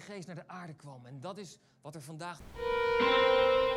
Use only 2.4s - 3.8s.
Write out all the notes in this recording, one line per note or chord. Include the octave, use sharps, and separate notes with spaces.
A#4 B4
C4 C5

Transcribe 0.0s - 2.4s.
Geest naar de aarde kwam. En dat is wat er vandaag